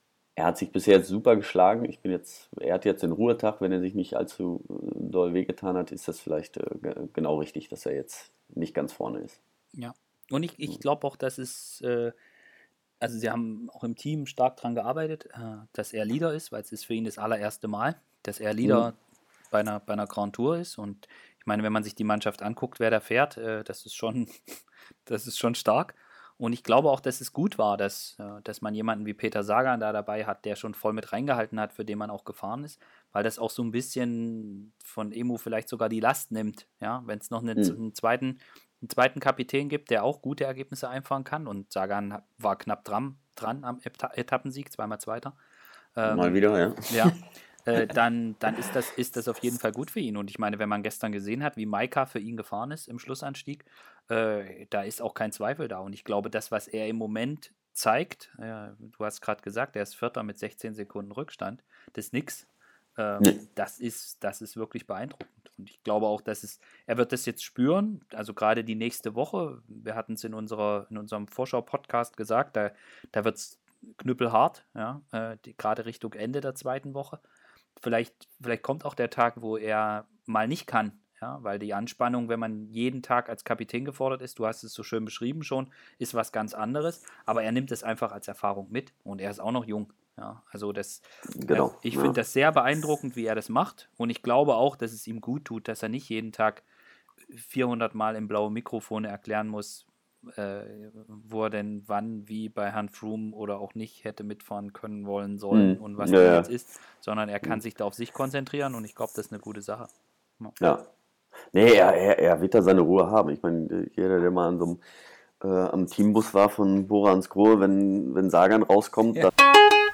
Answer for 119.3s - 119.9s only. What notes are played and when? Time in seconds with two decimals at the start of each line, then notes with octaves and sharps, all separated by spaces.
119.39 C#4
119.54 G#4
119.71 G#4